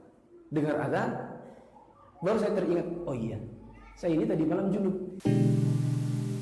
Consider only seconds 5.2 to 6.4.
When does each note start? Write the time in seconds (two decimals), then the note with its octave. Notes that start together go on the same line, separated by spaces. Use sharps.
5.25 B2 D3 E3 G#3 D4 G4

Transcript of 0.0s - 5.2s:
dengar ada baru saya teringat oh iya saya ini tadi malam junub.